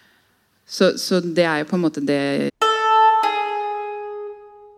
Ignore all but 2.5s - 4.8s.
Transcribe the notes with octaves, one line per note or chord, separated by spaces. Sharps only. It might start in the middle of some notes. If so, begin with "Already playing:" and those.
A4
G#4